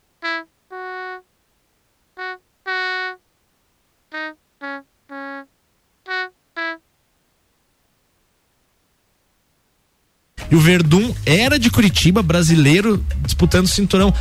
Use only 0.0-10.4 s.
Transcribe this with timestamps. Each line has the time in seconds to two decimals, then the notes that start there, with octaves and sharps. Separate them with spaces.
0.23 E4
0.72 F#4
2.18 F#4
2.67 F#4
4.14 D#4
4.62 C#4
5.10 C#4
6.08 F#4
6.57 E4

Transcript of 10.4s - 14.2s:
E o Verdun era de Curitiba, brasileiro, disputando o cinturão.